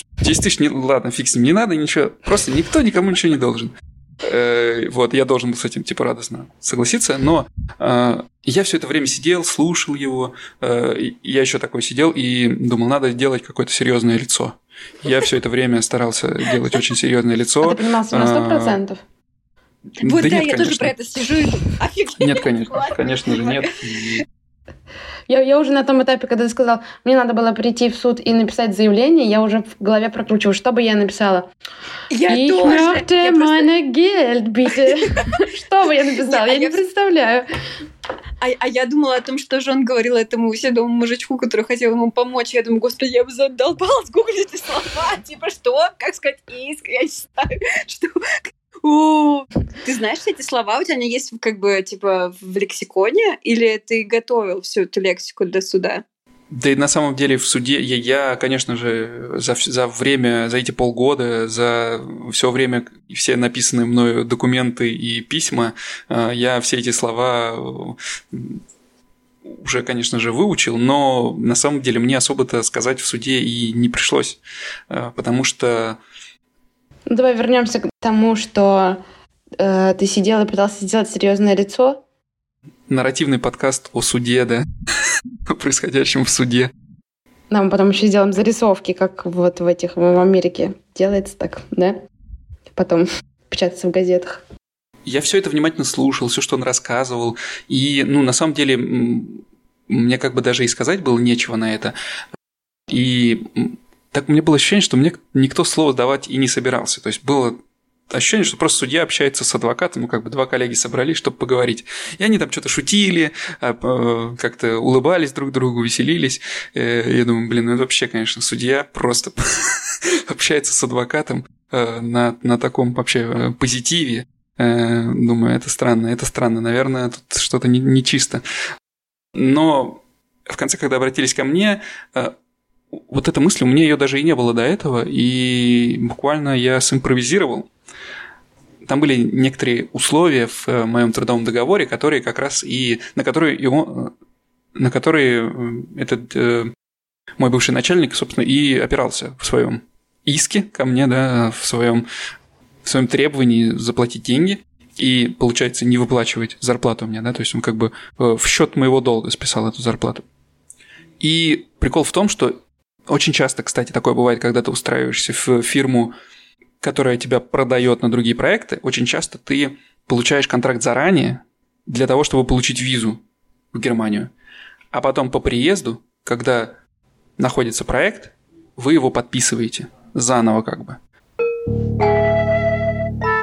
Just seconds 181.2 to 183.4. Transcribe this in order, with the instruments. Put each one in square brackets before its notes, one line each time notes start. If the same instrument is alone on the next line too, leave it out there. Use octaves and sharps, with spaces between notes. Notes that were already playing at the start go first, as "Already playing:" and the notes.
[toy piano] A#4
[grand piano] D1
[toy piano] G#4 F#5 G#5 [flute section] E5
[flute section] A4 [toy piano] E5 B5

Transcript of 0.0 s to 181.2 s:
10 тысяч, не, ладно, фиг с ним, не надо ничего, просто никто никому ничего не должен. Э, вот, я должен был с этим, типа, радостно согласиться, но э, я все это время сидел, слушал его, э, я еще такой сидел и думал, надо делать какое-то серьезное лицо. Я все это время старался делать очень серьезное лицо. А ты понимал на? Вот да, да нет, я конечно. тоже про это сижу и офигеть. Нет, конечно, конечно же нет. Я, я уже на том этапе, когда ты сказал, мне надо было прийти в суд и написать заявление, я уже в голове прокручиваю, что бы я написала. Я ich тоже. я Geld, bitte. Что бы я написала? Я не представляю. А, а я думала о том, что же он говорил этому седому мужичку, который хотел ему помочь. Я думаю, господи, я бы задолбалась гуглить эти слова. Типа, что? Как сказать иск? Я знаю. Что? О, ты знаешь эти слова? У тебя они есть как бы типа в лексиконе? Или ты готовил всю эту лексику для суда? Да и на самом деле в суде я, я конечно же, за, за время, за эти полгода, за все время, все написанные мною документы и письма, э, я все эти слова уже, конечно же, выучил, но на самом деле мне особо-то сказать в суде и не пришлось, э, потому что ну, давай вернемся к тому, что э, ты сидел и пытался сделать серьезное лицо. Нарративный подкаст о суде, да, о происходящем в суде. Нам потом еще сделаем зарисовки, как вот в этих в Америке делается так, да? Потом печатается в газетах. Я все это внимательно слушал, все, что он рассказывал. И, ну, на самом деле, мне как бы даже и сказать было нечего на это. И так мне было ощущение, что мне никто слово давать и не собирался. То есть было ощущение, что просто судья общается с адвокатом, ну, как бы два коллеги собрались, чтобы поговорить. И они там что-то шутили, а, а, как-то улыбались друг другу, веселились. Э, я думаю, блин, ну это вообще, конечно, судья просто общается с адвокатом э, на, на таком вообще э, позитиве. Думаю, это странно, это странно. Наверное, тут что-то нечисто. Не Но в конце, когда обратились ко мне, вот эта мысль, у меня ее даже и не было до этого, и буквально я симпровизировал. Там были некоторые условия в э, моем трудовом договоре, которые как раз и на которые его, на которые э, этот э, мой бывший начальник, собственно, и опирался в своем иске ко мне, да, в своем, в своем требовании заплатить деньги и, получается, не выплачивать зарплату меня, да, то есть он как бы в счет моего долга списал эту зарплату. И прикол в том, что очень часто, кстати, такое бывает, когда ты устраиваешься в фирму, которая тебя продает на другие проекты. Очень часто ты получаешь контракт заранее для того, чтобы получить визу в Германию. А потом по приезду, когда находится проект, вы его подписываете заново как бы.